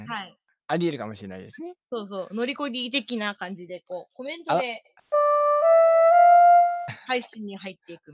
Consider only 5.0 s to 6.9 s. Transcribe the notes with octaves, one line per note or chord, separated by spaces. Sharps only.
D5
E5
F5